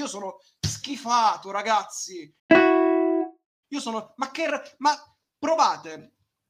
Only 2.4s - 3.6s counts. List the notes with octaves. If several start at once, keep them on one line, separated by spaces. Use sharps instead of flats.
E4 F#4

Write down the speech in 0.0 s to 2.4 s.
Io sono schifato, ragazzi.